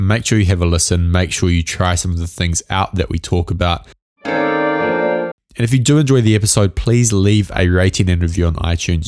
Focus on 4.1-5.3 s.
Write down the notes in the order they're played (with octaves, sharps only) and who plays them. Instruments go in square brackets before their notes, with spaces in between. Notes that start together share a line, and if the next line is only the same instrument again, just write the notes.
[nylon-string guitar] D#3 C4 [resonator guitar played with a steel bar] C#4 A4 [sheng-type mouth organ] A#4 F5 G5 [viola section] D5
[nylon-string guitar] F3 A#3 D4